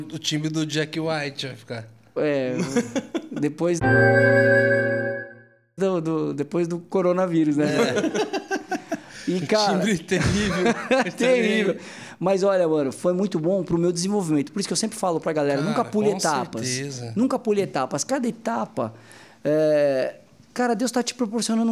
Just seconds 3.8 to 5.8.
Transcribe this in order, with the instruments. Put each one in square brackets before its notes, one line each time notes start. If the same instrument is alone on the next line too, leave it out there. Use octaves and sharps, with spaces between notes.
[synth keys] A#2 C4 G4 [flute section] B4 C#5 G6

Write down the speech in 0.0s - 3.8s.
o time do Jack White, vai ficar. É, depois